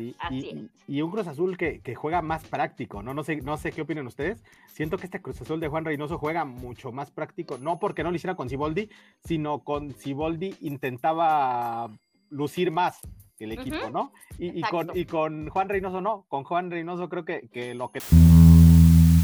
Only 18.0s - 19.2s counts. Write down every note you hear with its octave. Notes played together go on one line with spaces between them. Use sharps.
E2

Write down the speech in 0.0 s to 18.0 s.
sí, Así y, y un Cruz Azul que, que juega más práctico, ¿no? No sé, no sé qué opinan ustedes. Siento que este Cruz Azul de Juan Reynoso juega mucho más práctico, no porque no lo hiciera con Ciboldi, sino con Ciboldi intentaba lucir más el equipo. ¿no? Y, con, y con Juan Reynoso no, con Juan Reynoso creo que, que lo que